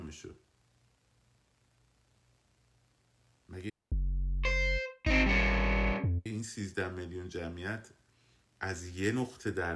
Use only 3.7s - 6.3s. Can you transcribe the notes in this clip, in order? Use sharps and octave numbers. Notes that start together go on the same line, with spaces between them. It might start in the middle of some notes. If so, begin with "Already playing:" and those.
F#1
C5
G#1 C4 D#4
G3 C#4
F2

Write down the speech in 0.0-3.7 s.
می‌شد مگه